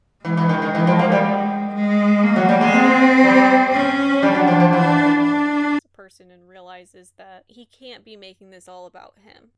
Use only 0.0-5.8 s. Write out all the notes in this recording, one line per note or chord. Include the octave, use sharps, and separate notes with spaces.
E3 G#3
E3
D#3
D#3
E3
F3
A#3
G3
G#3
A#3
F#3
G3
G#3
C4
G3
C#4
G3 D4
F#3
F3
F3
E3 D4
D4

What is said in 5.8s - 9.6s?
as a person and realizes that he can't be making this all about him.